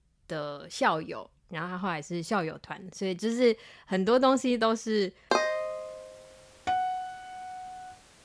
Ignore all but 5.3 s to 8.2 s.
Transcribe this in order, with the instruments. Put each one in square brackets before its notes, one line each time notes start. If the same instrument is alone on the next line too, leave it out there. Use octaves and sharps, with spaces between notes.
[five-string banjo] C5 D#5
[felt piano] F#5